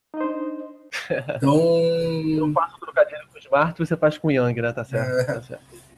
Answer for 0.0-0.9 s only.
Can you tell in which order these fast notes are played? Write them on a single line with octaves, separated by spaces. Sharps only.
D#4 D#5 C5 D4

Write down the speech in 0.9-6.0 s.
Então. Eu faço trocadilho com o Smart, você faz com o Young, né? Tá certo. É... Tá certo.